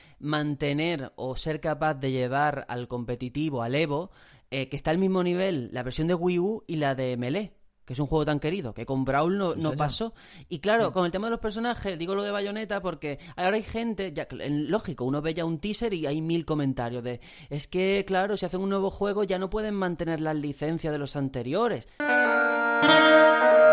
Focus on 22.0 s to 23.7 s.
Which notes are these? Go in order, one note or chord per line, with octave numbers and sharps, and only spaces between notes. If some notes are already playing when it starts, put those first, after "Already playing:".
Already playing: D4
B3
A#3
D4
D#4
B3
A#3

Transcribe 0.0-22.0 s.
mantener o ser capaz de llevar al competitivo, al Evo, eh, que está al mismo nivel la versión de Wii U y la de Melee, que es un juego tan querido, que con Brawl no, pasó. Y claro, con el tema de los personajes, digo lo de Bayonetta porque ahora hay gente, ya, lógico, uno ve ya un teaser y hay mil comentarios de, es que, claro, si hacen un nuevo juego ya no pueden mantener las licencias de los anteriores.